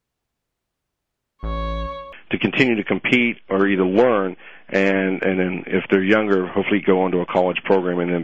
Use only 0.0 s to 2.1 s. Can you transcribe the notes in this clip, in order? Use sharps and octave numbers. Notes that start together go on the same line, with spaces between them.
A1 C#5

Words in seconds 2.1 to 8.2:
to continue to compete or either learn and and then if they're younger, hopefully go on to a college program and then